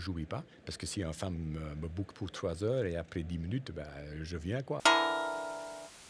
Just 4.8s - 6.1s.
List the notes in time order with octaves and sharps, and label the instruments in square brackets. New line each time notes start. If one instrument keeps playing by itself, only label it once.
[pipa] D3 E3 A#4